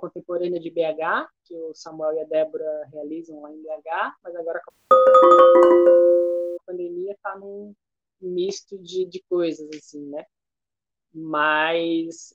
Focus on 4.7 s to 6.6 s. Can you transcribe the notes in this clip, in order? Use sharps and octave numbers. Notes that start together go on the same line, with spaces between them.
C5 D#6
C5
D#6
F4 C#6
D#6
C5 C#6
F4
C6
F4
C5